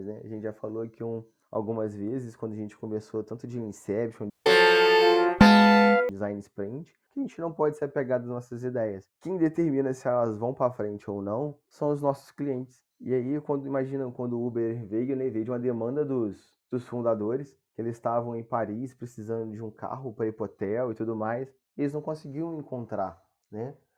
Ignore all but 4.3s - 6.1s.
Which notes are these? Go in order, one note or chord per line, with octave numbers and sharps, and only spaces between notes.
F3 F#3 A4
F4
G#3 B3 F5 A5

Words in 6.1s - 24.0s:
Design Sprint, que a gente não pode se apegar às nossas ideias. Quem determina se elas vão para frente ou não são os nossos clientes. E aí, quando imaginam quando o Uber veio, né, veio de uma demanda dos, dos fundadores, que eles estavam em Paris precisando de um carro para ir para hotel e tudo mais, eles não conseguiam encontrar, né?